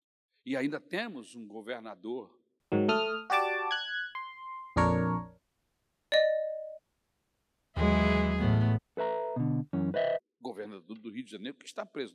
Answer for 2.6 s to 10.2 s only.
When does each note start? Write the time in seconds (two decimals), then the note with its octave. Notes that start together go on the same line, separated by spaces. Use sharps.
2.72 G#2 D#3 F#3
2.88 A3 A4 D#6 F6
3.30 F#4 G4 D5 A5 D6
3.71 F#6 G#6
4.15 C6
4.76 A#1 F2 D4 A#4 C#5
6.12 D5 D#5
7.77 D#2 E3 F#3 G#3 E4 G#4
8.39 A1 A2 A3 B3
8.97 A4 B4 E5 A#5
9.36 B2 D3
9.73 F#2 E3 C#4
9.94 B4 C5 D#5 E5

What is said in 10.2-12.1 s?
governador do Rio de Janeiro, que está preso.